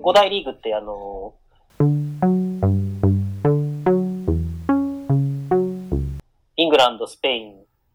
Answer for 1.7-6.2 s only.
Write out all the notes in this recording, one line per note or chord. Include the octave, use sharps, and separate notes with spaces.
D3
F#3
G2
G2
D3
F#3
E2
C#4
C#3
F#3
C#2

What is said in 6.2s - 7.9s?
イングランド、スペイン、